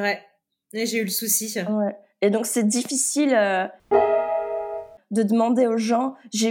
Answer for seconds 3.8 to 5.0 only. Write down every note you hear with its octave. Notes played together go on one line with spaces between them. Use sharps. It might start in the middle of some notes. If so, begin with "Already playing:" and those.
G#4 A#4 D#5 E5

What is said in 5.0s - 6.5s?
de demander aux gens. J'ai